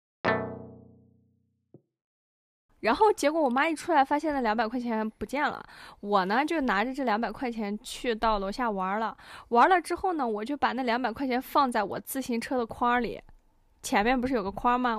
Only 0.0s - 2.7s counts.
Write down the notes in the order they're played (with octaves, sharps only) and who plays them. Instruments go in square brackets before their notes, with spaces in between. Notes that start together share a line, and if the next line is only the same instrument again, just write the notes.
[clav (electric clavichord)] F#2 B2 A3